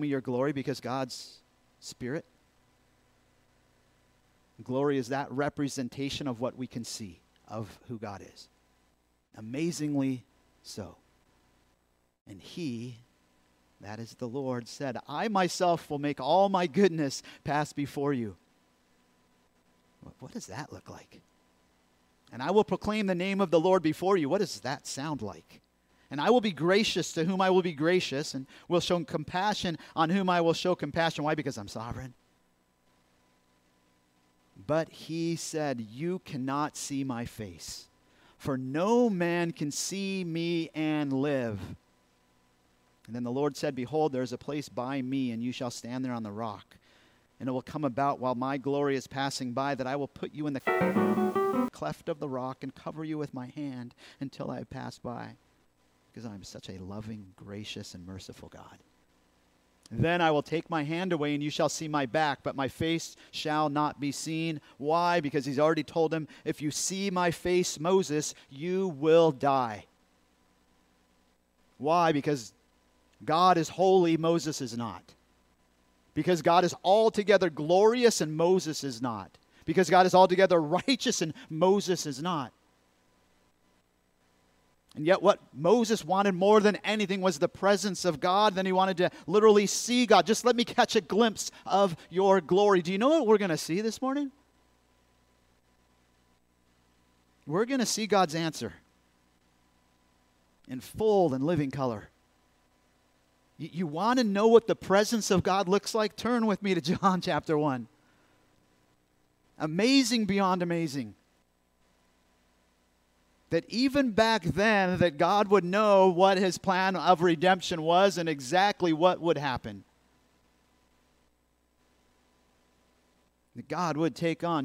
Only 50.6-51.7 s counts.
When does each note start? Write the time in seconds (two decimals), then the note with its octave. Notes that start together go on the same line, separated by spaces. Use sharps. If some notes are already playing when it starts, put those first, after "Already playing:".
50.67 F#4 A4 A#4 E5
50.81 F#3 A3 D#4 F#4 A#4 C5
50.95 A2 G#3 A#3 D4 F#4
51.16 G#3 F#4
51.36 G4
51.53 B3 C4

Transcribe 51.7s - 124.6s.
cleft of the rock and cover you with my hand until I have passed by, because I am such a loving, gracious, and merciful God. Then I will take my hand away, and you shall see my back, but my face shall not be seen. Why? Because he's already told him, If you see my face, Moses, you will die. Why? Because God is holy, Moses is not. Because God is altogether glorious, and Moses is not. Because God is altogether righteous, and Moses is not. And yet, what Moses wanted more than anything was the presence of God. Then he wanted to literally see God. Just let me catch a glimpse of your glory. Do you know what we're going to see this morning? We're going to see God's answer in full and living color. You, you want to know what the presence of God looks like? Turn with me to John chapter 1. Amazing beyond amazing that even back then that God would know what his plan of redemption was and exactly what would happen. That God would take on